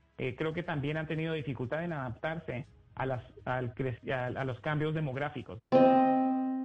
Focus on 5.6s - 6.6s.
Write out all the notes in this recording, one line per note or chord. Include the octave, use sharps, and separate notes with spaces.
C4 D#5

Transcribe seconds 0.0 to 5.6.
eh, creo que también han tenido dificultad en adaptarse a, las, al a, los cambios demográficos.